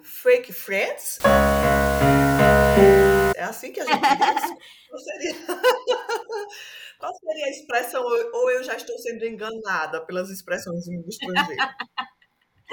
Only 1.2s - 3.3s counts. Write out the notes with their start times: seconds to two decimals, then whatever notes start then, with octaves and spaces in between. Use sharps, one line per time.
1.24 C#2 C#5
1.62 C#2
2.01 C#3
2.39 C#2
2.77 G3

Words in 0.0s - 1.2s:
Fake friends?